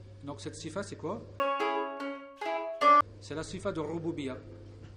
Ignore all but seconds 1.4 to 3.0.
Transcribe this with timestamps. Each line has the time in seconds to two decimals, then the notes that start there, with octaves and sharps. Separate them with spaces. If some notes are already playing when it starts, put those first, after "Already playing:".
Already playing: C#4 C#5
1.60 E4 G#4
2.00 C#4
2.41 E4 G#4
2.81 C#4 D4 D5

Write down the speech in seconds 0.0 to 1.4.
Donc cette sifa c'est quoi